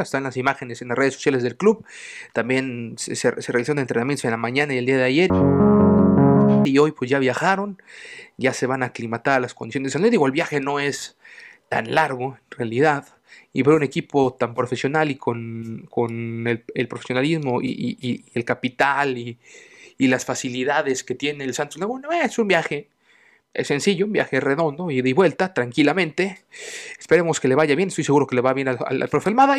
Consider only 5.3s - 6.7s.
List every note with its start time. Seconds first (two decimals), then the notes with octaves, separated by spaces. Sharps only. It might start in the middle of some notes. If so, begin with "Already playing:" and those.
Already playing: F#2
5.41 C#3
5.60 G#3
5.79 F#2
5.99 F#2
6.17 C#3
6.36 G#3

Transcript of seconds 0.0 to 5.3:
están las imágenes en las redes sociales del club. También se, se, realizaron entrenamientos en la mañana y el día de ayer,